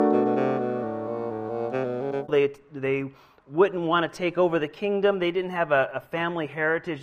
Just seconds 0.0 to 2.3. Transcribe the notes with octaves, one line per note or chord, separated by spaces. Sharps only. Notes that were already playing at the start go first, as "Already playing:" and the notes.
Already playing: A3 D4 F#4 A#4 D5
B2
B2
C3
B2
A2
A#2
A2
A#2
C3
B2
C#3
C#3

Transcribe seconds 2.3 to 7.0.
They they wouldn't want to take over the kingdom. They didn't have a, a, family heritage.